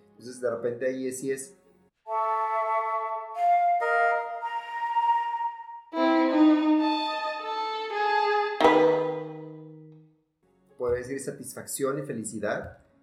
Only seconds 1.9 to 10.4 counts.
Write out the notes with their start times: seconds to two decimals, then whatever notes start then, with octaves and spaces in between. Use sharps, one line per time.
2.06 A4 E5 A5 C#6
3.36 F5
3.81 A#4 D#5 F5
4.42 A#5
5.94 C4 E4
6.29 D#4
6.80 D#5 A5
7.42 A4
7.93 G#4 A5
8.61 D#3 B4